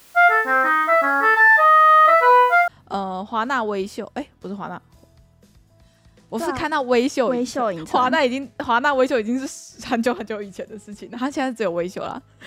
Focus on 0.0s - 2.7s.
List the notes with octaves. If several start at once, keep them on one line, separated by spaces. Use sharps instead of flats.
F5
A4
C4
D#4
E5
C#4
A4
A5
D#5
E5
B4
F5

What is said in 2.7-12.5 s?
呃华纳微秀，哎、欸，不是华纳。我是看到微秀，微秀影华纳已经华纳微秀已经是很久很久以前的事情了，他现在只有微秀啦。